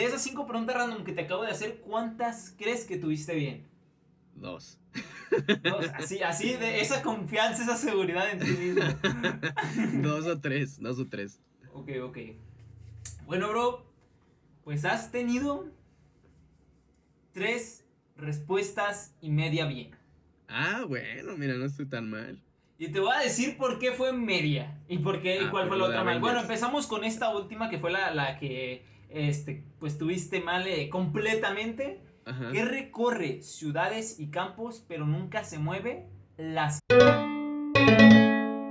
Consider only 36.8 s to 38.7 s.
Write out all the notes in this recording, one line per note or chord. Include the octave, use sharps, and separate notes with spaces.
B3
C#4
D4
C#4
A3
C#4
C#4